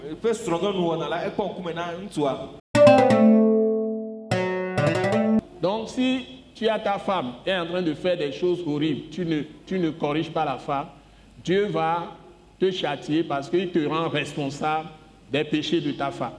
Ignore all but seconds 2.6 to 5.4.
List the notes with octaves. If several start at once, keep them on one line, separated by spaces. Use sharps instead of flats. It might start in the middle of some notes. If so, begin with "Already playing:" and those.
D4
C4
B3
A3
F#3
D3
E3
F#3
G3
A3